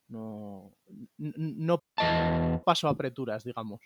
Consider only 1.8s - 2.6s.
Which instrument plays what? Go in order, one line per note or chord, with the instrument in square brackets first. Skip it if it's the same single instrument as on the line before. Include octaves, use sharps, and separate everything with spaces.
[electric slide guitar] E2 D#5 A5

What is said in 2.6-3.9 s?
paso apreturas, digamos.